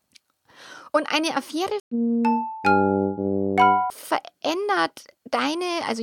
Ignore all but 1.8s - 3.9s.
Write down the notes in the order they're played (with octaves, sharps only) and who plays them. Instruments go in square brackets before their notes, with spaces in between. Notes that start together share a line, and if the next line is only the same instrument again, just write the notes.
[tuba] A#3
[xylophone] A5
[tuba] G2 [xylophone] G#5 F6
[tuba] G2
[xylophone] F#5 B5 F6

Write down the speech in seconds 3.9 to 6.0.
verändert deine, also